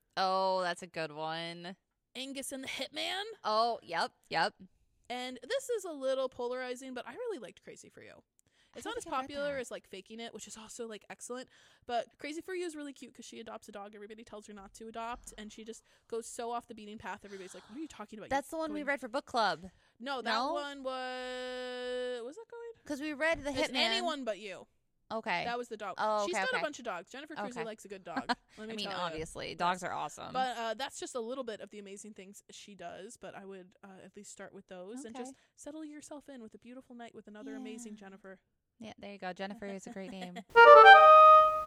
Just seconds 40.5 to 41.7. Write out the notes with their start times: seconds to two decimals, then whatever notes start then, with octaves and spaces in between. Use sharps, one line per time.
40.56 A#4
40.66 D5
40.75 A4
40.85 G5
40.94 D#5